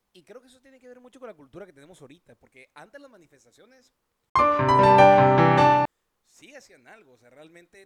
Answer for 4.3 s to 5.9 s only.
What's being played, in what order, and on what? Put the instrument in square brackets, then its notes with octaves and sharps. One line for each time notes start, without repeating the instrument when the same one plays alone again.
[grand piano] C6
D4 D6
C3
B5
G3 A5
D4 G5
C3
E3
D4 A5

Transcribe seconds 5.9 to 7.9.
sí hacían algo, o sea, realmente